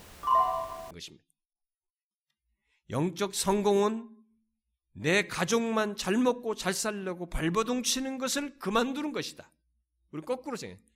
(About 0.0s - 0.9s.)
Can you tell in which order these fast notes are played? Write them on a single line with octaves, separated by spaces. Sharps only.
D6 C6 B5 E5 F#5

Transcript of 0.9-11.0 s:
것입니다. 영적 성공은 내 가족만 잘 먹고 잘 살려고 발버둥 치는 것을 그만두는 것이다. 우리 거꾸로 생각해.